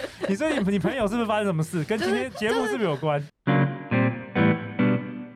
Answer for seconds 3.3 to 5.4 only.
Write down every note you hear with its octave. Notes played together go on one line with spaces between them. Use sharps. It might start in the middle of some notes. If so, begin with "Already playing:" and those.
C#3 F#3 A#3 D4 F4
A#2 G3 C4
A2 E3 G3 B3
B2 G3 B3 D4